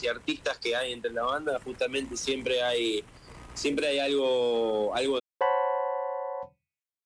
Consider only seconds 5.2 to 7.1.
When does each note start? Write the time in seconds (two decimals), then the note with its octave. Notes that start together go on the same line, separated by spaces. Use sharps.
5.41 C5 C#5 F#5 A5 B5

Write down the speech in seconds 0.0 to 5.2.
y artistas que hay entre la banda, justamente siempre hay siempre hay algo, algo